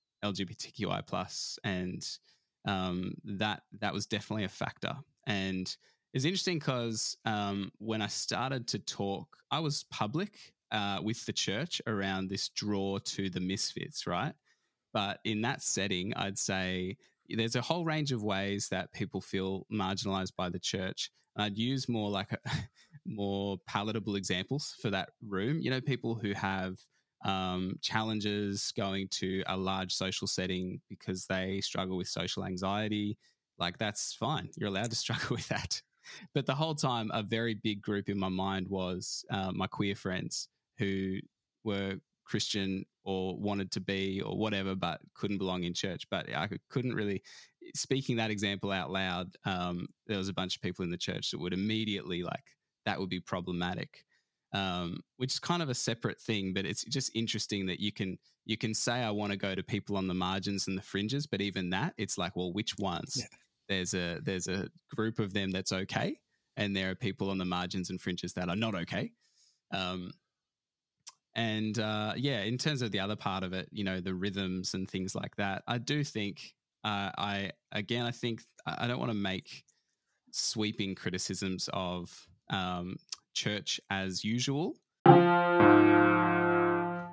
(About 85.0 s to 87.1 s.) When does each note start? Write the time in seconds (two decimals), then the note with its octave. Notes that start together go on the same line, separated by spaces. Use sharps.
85.06 F3
85.60 G#2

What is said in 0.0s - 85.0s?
LGBTQI plus, and um, that that was definitely a factor. And it's interesting because um, when I started to talk, I was public uh, with the church around this draw to the misfits, right? But in that setting, I'd say there's a whole range of ways that people feel marginalized by the church. I'd use more like a, more palatable examples for that room. You know, people who have um, challenges going to a large social setting because they struggle with social anxiety. Like that's fine. You're allowed to struggle with that. But the whole time, a very big group in my mind was uh, my queer friends who were Christian or wanted to be or whatever, but couldn't belong in church. But I couldn't really, speaking that example out loud, um, there was a bunch of people in the church that would immediately like, that would be problematic um, which is kind of a separate thing. But it's just interesting that you can you can say I want to go to people on the margins and the fringes, but even that, it's like, well, which ones? Yeah. There's a there's a group of them that's okay, and there are people on the margins and fringes that are not okay. Um, and uh, yeah, in terms of the other part of it, you know, the rhythms and things like that, I do think uh, I again, I think I don't want to make sweeping criticisms of um, church as usual